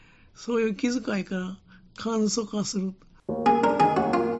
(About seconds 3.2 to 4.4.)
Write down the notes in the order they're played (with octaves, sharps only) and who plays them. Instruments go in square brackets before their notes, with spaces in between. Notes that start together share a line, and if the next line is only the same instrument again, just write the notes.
[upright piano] D#2
[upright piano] A#3 [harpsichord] G#4
[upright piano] D4 [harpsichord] A#4
[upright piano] D#3 [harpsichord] G#4
[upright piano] D#2 [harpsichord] F#4
[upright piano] A#3 [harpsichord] F4